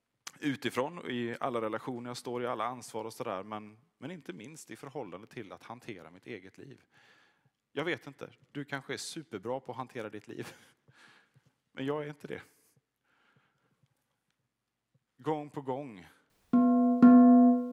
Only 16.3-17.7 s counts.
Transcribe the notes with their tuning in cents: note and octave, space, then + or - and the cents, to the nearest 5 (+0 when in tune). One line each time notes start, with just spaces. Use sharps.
B3 +0
B3 +5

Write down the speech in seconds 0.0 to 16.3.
utifrån i alla relationer jag står i, alla ansvar och sådär, men, men inte minst i förhållande till att hantera mitt eget liv. Jag vet inte, du kanske är superbra på att hantera ditt liv, men jag är inte det. Gång på gång